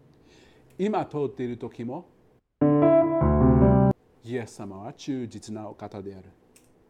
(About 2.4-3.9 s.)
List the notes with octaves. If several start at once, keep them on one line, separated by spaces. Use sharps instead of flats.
D3
E4
E4
D2
C3
G3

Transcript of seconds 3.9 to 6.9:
イエス様は忠実なお方である。